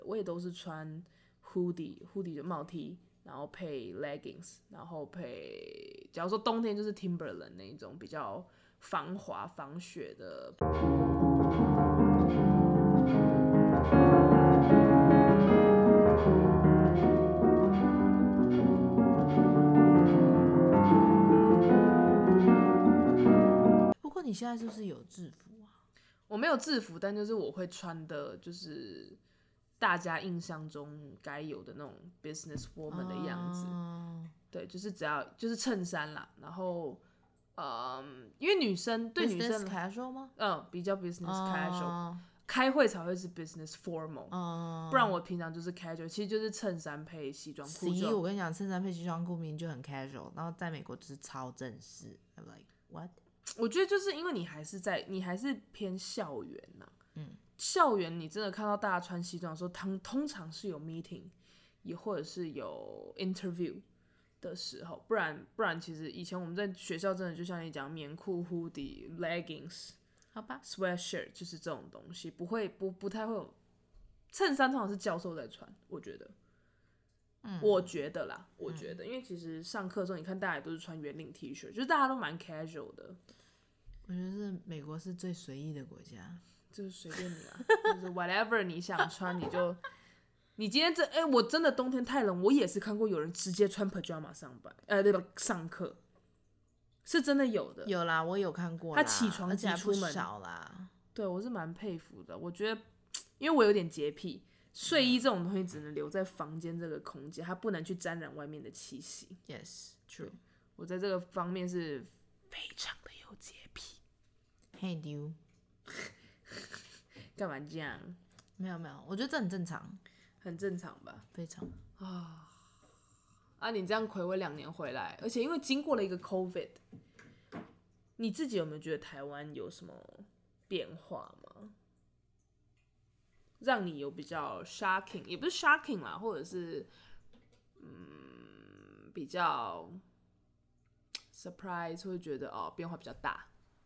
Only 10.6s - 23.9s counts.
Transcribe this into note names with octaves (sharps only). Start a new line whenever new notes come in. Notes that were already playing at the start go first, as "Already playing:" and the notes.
D#2
C#3 E3
D#2
C#3 E3
D#2
D3 G3 A#3
D#2
D3 G3 A#3
F2
D3 G3
F2
D3 G3
C3
D#3 G#3
C3
D#3 G#3
D#2
D3 F3 A#3 C#4
D#2
D3 F3 A#3 C#4
C#3
E3 G#3 C#4
C#3
E3 G#3 C#4
G3
A#3 D#4 G#4
G3
A#3 D#4 G#4
D#2
D#3 F#3
D#2
D#3 F#3
F3
A#3 D#4 F#4
F3
A#3 D#4 F#4
G3
B3 D4
G3
B3 D4
B2
F#3 A#3 C#4
B2
F#3 A#3 C#4
D3
F#3 A#3 D4
D3
F#3 A#3 D4
F2
C3 D#3
F2
C3 D#3
G2
E3 A3
G2
E3 A3
F3
G#3 B3
F3
G#3 B3
F#3
A#3 D4
F#3
A#3 D4
B2
G3 A#3 D#4
B2
G3 A#3 D#4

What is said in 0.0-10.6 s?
我也都是穿 hoodie hoodie 的帽 T，然后配 leggings，然后配，假如说冬天就是 Timberland 那一种比较 防滑防雪的。